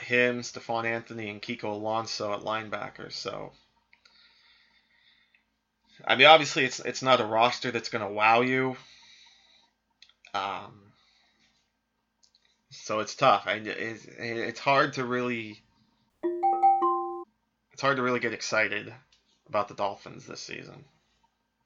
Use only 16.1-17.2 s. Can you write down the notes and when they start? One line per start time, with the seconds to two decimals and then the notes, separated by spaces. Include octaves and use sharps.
16.23 F4 D#5
16.43 G5
16.53 A#4
16.63 G5
16.81 F4 C6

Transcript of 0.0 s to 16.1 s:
him, Stephone Anthony, and Kiko Alonso at linebacker. So I mean, obviously, it's it's not a roster that's going to wow you. Um, so it's tough. I, it's, it's hard to really